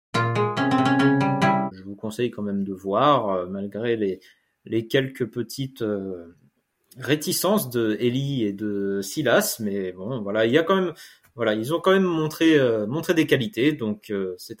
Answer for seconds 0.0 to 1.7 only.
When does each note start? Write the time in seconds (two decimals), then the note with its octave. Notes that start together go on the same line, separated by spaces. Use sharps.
0.14 A#2 F4
0.35 G#3
0.57 C3 C#4
0.71 C4
0.78 C3
0.85 C#4
0.99 C#3 C#4
1.21 G3
1.42 G3 E4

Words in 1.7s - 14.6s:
je vous conseille quand même de voir, malgré les, quelques petites euh, réticences de Ellie et de Silas. Mais bon, voilà, il y a quand même, voilà, ils ont quand même montré, euh, montré des qualités. Donc, euh, c'est